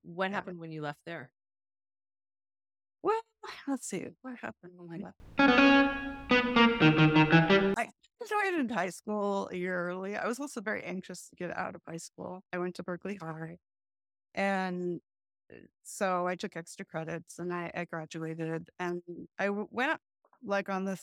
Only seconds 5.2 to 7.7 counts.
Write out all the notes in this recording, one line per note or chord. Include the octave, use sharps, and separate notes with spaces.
C#4
B3
C#4
B3
A#3
D#3
D#3
D#3
E3
G3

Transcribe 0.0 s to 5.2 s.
what happened when you left there? Well, let's see. What happened when I left?